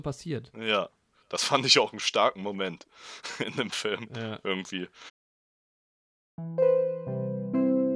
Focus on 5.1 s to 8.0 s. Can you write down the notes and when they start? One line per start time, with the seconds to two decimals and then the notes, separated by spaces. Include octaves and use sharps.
6.38 E3
6.58 B4 C5
7.07 C3 G3
7.54 C4 E4 C5